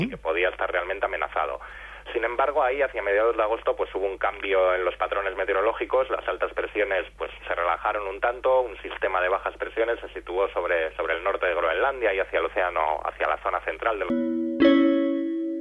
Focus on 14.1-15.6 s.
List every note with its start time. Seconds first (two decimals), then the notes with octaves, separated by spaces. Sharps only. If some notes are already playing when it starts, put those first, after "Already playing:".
Already playing: B3 E4 C#5
14.60 C#4 E4 C#5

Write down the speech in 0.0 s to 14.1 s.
y que podía estar realmente amenazado. Sin embargo, ahí hacia mediados de agosto pues hubo un cambio en los patrones meteorológicos, las altas presiones pues se relajaron un tanto, un sistema de bajas presiones se situó sobre, sobre el norte de Groenlandia y hacia el océano, hacia la zona central del